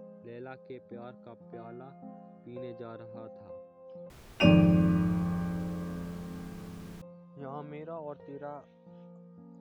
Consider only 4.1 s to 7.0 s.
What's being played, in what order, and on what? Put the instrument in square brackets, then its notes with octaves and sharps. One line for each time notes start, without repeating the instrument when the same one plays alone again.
[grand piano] G#1 F2 D#3 D5 D#7 F7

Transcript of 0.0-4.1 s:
लैला के प्यार का प्याला पीने जा रहा था।